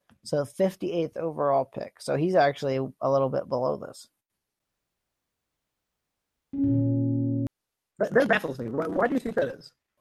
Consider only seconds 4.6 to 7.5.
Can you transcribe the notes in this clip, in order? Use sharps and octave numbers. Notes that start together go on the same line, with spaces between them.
C#4
A#2
D#3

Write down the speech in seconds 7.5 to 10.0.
That baffles me. Why, why do you think that is?